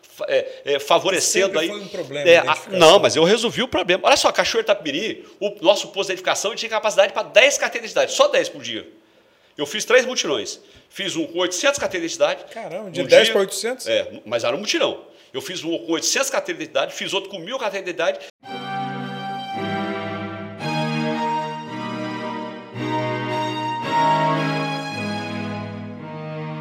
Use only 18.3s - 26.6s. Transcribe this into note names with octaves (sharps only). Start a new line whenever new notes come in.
C#3 G3 B3 G5
G5
G#2 E3 G3
D#3 A#3 D#4 G#5
A#5
B2 G3 A#3 D#4 B5
B2 G#3 D#4 A#5
A#5
D#3 G#3 C#4 E4 A#5
G#5
G#2 E3 G#3 B3
D#3 A#3 D#4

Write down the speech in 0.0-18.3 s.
é, é, favorecendo aí. Foi um problema. É, a, não, mas eu resolvi o problema. Olha só, Cachoeira Tapiri, o nosso posto de identificação tinha capacidade para 10 carteiras de idade, só 10 por dia. Eu fiz três mutirões. Fiz um com 800 carteiras de identidade. Caramba, de 10 para 800? É, mas era um mutirão. Eu fiz um com 800 carteiras de identidade, fiz outro com 1.000 carteiras de identidade,